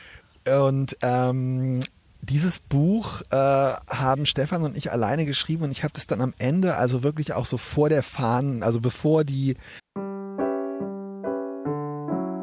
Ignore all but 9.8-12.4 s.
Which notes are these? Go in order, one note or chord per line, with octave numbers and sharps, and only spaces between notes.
G3
C#4 G4 B4 E5
G3
C#4 G4 B4 E5
D3
F#3 C#4 E4